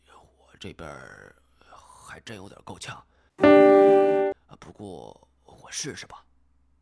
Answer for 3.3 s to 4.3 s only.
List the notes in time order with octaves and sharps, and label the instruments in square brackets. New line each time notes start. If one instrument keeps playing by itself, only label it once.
[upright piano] D4 [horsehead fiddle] G4